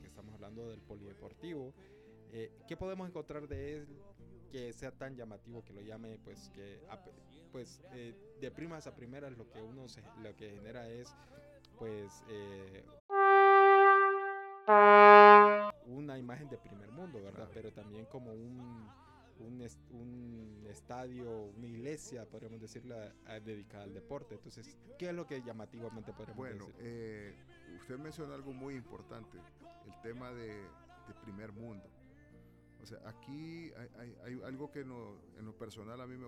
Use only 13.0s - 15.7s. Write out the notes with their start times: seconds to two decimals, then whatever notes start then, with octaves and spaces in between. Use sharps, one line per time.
13.12 G4
14.70 G#3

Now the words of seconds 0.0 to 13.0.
Que estamos hablando del polideportivo. Eh, ¿Qué podemos encontrar de él que sea tan llamativo, que lo llame, pues, que, pues, eh, de primas a primeras lo que uno se, lo que genera es, pues, eh,